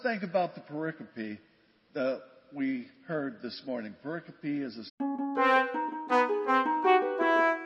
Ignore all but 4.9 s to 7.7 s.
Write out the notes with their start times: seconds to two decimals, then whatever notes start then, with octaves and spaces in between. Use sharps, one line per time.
5.00 C#4
5.18 C#4
5.37 C4 B4
5.56 B4
5.74 D#4
5.92 D#4
6.10 B3 D#4
6.29 G#4
6.47 C4 B4
6.65 D#4
6.84 F#4 G4
7.02 B4
7.20 E4 F#4
7.39 F#4